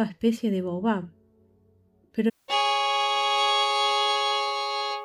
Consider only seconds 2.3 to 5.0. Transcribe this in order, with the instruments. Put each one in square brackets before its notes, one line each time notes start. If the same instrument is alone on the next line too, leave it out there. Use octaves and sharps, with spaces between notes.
[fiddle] G#4 C#5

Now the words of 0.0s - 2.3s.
especie de baobab, pero